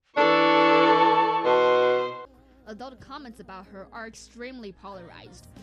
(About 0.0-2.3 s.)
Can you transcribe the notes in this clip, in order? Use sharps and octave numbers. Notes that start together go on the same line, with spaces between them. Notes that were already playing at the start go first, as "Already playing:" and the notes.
E3 D4 A4 D5 A5 C#6
B2 C5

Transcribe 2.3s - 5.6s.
Although the comments about her are extremely polarized,